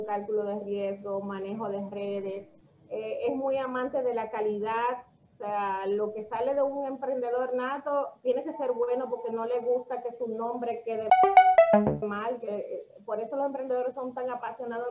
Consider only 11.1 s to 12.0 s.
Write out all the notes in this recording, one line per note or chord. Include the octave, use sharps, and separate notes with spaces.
F#5
G4
F#5
E5
G#3
D2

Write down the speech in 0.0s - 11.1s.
cálculo de riesgo, manejo de redes. Eh, es muy amante de la calidad o sea, lo que sale de un emprendedor nato tiene que ser bueno porque no le gusta que su nombre quede